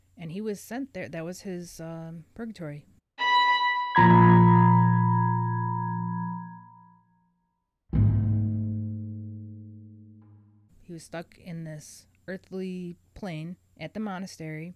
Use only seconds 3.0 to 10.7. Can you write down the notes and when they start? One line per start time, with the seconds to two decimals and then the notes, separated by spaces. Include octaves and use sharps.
3.19 B5
3.95 A#2 F3 A#5 B5 G#6
7.93 G#2 A3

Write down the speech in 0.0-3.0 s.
And he was sent there. That was his um, purgatory.